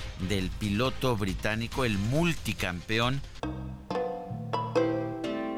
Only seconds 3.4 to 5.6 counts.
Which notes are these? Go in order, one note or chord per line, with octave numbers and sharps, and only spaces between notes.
C2 D#4
F3 F#3 B3 D4
A#2 D#3 A3
E5 B5
E4 G4 B4 C5
G3 A3 C4